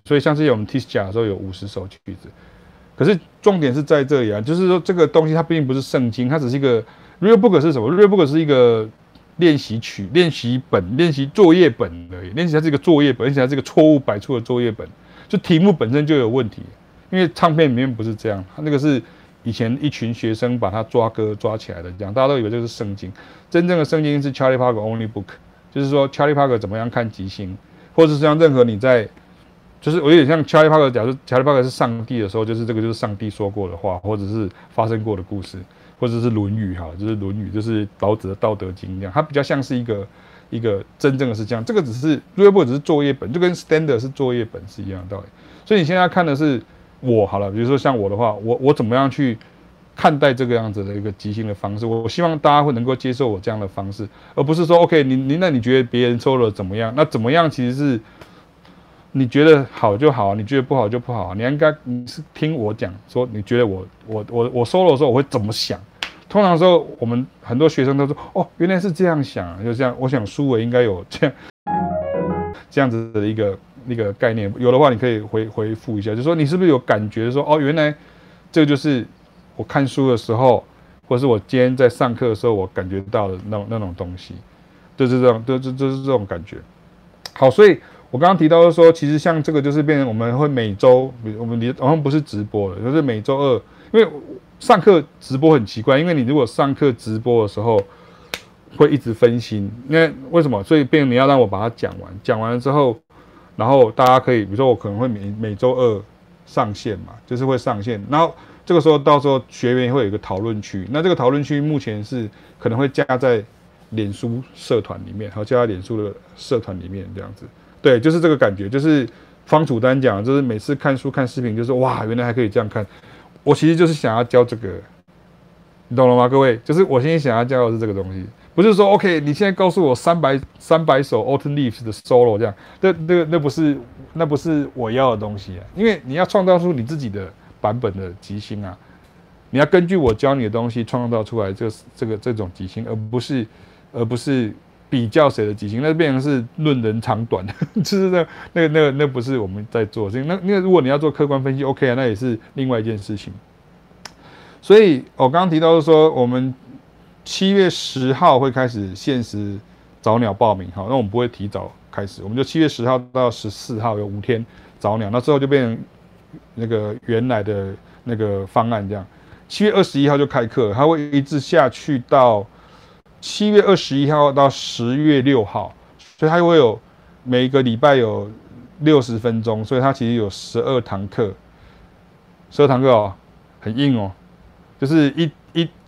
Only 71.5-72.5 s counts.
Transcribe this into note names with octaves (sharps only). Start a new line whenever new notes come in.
F2 D#3 F#3 G#5
F5
D#5
C#5
F2 D#3 F#3 B4
G#4